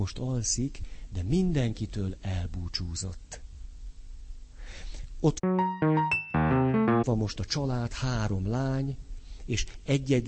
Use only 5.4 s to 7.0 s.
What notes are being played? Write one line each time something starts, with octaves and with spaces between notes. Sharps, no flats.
F#3
A#5
D#3
A#5
E7
D#2
C3
A3
A#2